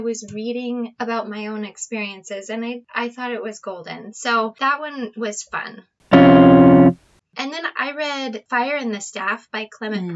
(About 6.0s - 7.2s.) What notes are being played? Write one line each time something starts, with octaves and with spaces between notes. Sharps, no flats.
F2 C3 C#4 F4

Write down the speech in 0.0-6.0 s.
was reading about my own experiences and I, I thought it was golden. So that one was fun.